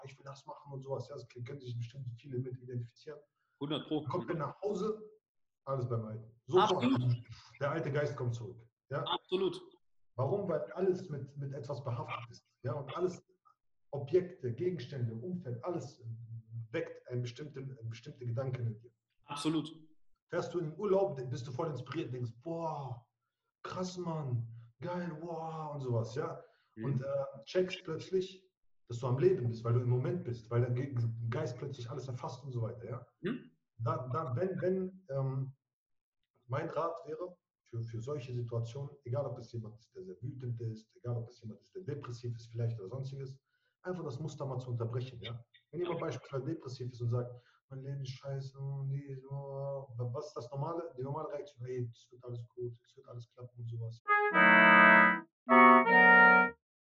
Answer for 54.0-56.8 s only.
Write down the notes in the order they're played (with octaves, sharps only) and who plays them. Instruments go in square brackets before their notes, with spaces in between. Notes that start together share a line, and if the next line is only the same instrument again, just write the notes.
[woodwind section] G#4
D#3 F#3 A3 B3 D#4 E4
C3 B3 F#4 E5 A#5 C#6
D2 F#3 B3 A#4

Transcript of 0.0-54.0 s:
ich will das machen und sowas. Ja, das können sich bestimmt viele mit identifizieren. 100 Pro. Kommt dann nach Hause, alles beim Alten. Sofort. Der alte Geist kommt zurück. Ja? Absolut. Warum? Weil alles mit, mit etwas behaftet ist. Ja? Und alles, Objekte, Gegenstände, Umfeld, alles weckt einen bestimmten, bestimmte Gedanken in dir. Absolut fährst du in den Urlaub, bist du voll inspiriert, denkst, boah, krass, Mann, geil, wow, und sowas, ja. Mhm. Und äh, checkst plötzlich, dass du am Leben bist, weil du im Moment bist, weil dein Geist plötzlich alles erfasst und so weiter, ja. Mhm. Da, da, wenn, wenn ähm, mein Rat wäre, für, für solche Situationen, egal ob es jemand ist, der sehr wütend ist, egal ob es jemand ist, der depressiv ist vielleicht oder sonstiges, einfach das Muster mal zu unterbrechen. Ja? Wenn jemand beispielsweise depressiv ist und sagt, mein Leben ist scheiße, nee, so, was ist das normale, die normale Reaktion? Hey, es wird alles gut, es wird alles klappen und sowas,